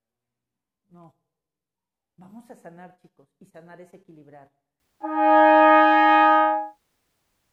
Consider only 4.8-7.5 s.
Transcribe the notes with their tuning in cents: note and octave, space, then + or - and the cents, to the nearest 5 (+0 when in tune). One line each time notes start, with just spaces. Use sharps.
D#4 +0 G#5 +0